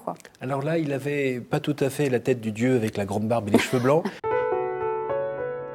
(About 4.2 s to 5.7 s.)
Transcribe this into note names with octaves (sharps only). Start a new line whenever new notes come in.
A4
B4
A4
F#4
A4
C#5
B4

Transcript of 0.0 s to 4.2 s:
Quoi. Alors là, il n'avait pas tout à fait la tête du dieu avec la grande barbe et les cheveux blancs.